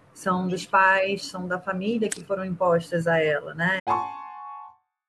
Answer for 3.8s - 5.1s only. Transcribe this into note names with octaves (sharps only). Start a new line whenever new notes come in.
F#5 G#5 A5 C6 C#6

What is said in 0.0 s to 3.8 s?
são dos pais, são da família que foram impostas a ela, né?